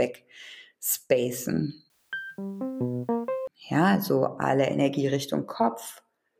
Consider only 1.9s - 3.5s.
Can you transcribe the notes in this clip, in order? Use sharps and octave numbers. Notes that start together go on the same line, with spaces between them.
G6
G3
C4
B2
A#3
C5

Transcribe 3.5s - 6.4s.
Ja, so alle Energie Richtung Kopf,